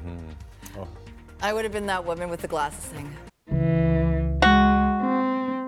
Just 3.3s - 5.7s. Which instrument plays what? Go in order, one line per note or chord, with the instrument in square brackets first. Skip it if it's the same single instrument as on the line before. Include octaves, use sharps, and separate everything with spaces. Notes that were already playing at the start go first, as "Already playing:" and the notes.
[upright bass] C#2 [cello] E3
[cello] G#3 [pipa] F#4
[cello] C4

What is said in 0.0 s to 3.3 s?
Mm-hmm. Oh. I would have been that woman with the glasses saying,